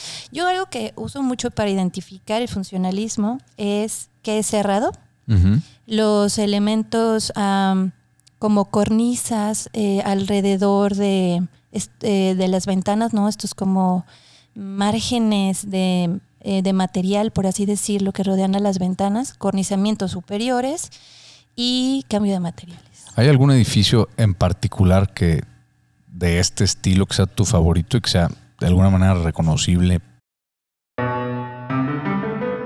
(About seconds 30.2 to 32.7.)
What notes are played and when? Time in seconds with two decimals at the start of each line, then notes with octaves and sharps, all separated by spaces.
30.98 B2
31.70 C3
31.88 D3
32.05 G3
32.23 A3
32.41 B3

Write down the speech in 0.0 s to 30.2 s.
Yo algo que uso mucho para identificar el funcionalismo es que es cerrado. Los elementos como cornisas eh, alrededor de, eh, de las ventanas, ¿no? Estos como márgenes de eh, de material, por así decirlo, que rodean a las ventanas, cornizamientos superiores y cambio de materiales. ¿Hay algún edificio en particular que de este estilo que sea tu favorito y que sea de alguna manera reconocible